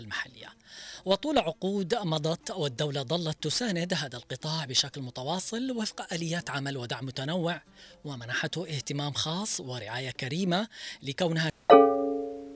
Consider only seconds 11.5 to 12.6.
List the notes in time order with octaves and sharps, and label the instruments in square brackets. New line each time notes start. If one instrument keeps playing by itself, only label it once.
[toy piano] C#4 G#4 A4 C#5 F5